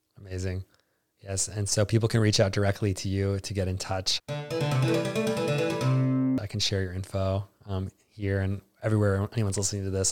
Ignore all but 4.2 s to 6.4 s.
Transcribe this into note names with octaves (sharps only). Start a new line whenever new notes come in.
D3
E3
D3
C3
E3
A3
G3
G3
A3
G3
E3
D3
E3
G3
C3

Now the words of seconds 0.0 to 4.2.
Amazing. Yes. And so people can reach out directly to you to get in touch.